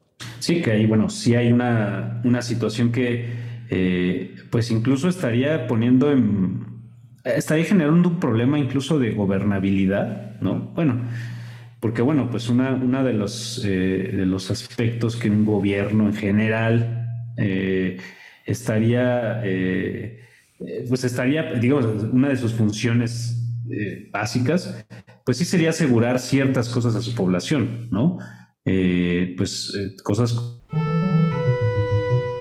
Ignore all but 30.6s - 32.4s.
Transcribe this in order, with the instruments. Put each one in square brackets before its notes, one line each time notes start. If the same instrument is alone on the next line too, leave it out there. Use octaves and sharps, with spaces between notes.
[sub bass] D#3 [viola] A4
[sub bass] E3
F#3
D#3
E3
[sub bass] C#3 [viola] B4
[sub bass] B2
A2
G#2
G#2
B2